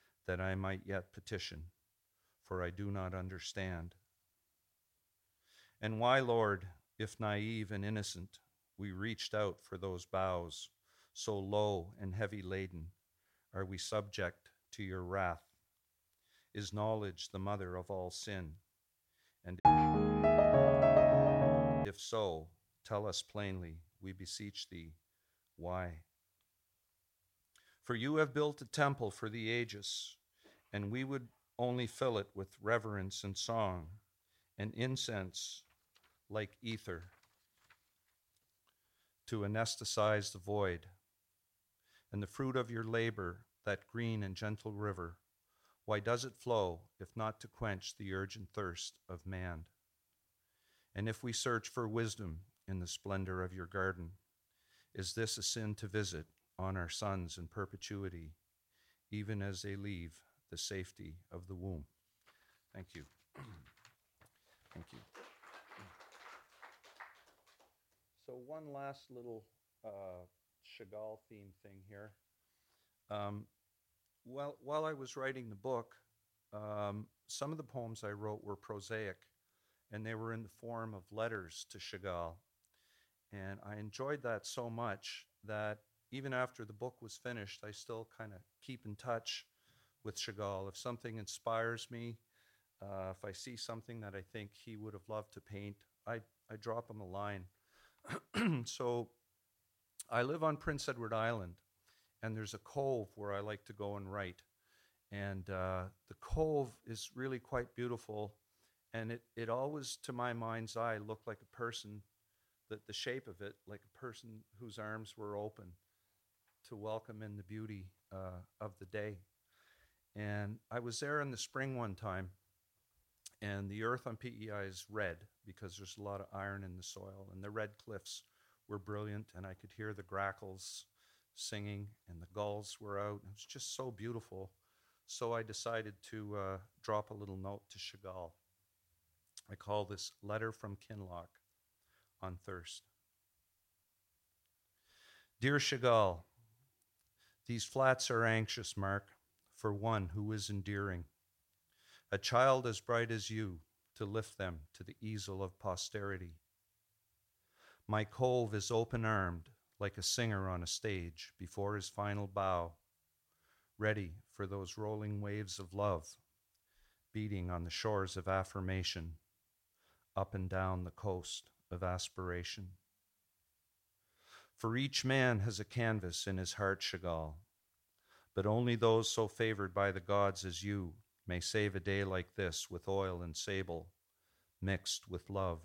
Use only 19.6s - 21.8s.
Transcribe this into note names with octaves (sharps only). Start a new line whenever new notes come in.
D#2 G#5
G#3
G#3 E5
D#5
C#3 C#5
D#5
D#4 E5
D#5
C#3
D#5
D#2 C#5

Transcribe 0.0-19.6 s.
that I might yet petition, for I do not understand. And why, Lord, if naive and innocent, we reached out for those boughs, so low and heavy laden, are we subject to your wrath? Is knowledge the mother of all sin? And